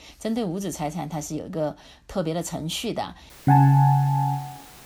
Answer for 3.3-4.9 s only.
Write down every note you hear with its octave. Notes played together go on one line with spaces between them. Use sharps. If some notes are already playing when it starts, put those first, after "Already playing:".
C#3 F#5 G#5 A5